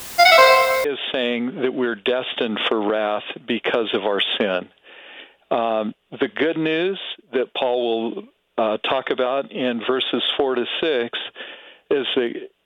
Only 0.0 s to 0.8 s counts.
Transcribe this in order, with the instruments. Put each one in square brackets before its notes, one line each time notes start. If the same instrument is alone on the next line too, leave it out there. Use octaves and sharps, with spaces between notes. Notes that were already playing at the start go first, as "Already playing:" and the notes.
[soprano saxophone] F5
F#5
E5
C5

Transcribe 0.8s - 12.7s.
of saying that we're destined for wrath because of our sin. Um, the good news that Paul will uh, talk about in verses 4 to 6 is that